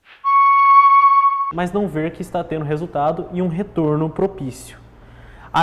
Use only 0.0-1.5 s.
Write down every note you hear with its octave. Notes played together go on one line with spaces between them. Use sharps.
C#6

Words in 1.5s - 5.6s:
mas não ver que está tendo resultado e um retorno propício. A